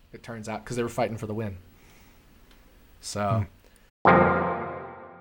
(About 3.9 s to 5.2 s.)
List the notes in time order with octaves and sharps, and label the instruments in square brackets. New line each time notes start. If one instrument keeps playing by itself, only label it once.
[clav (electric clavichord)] G1 F2 C3 F3 A#3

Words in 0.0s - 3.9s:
It turns out because they were fighting for the win. So you